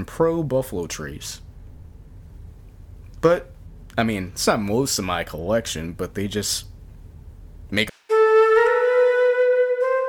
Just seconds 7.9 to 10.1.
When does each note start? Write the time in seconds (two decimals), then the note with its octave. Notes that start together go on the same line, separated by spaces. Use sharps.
8.10 A4
8.56 A#4
8.67 B4
9.81 C5